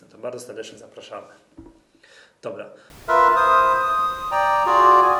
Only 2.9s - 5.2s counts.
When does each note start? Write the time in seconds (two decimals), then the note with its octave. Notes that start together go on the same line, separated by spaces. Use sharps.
3.08 F4 A#4 B4 E5
3.36 C5 D#6
3.74 D#6
4.32 D5 G5 A#5
4.66 F4 F#4 G#4 D5
5.02 G#5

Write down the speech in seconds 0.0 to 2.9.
No to bardzo serdecznie zapraszamy. Dobra.